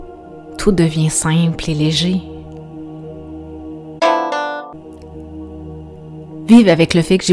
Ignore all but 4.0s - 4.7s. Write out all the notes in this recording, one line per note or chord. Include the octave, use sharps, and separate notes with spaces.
D3 F3 B3 E4
D4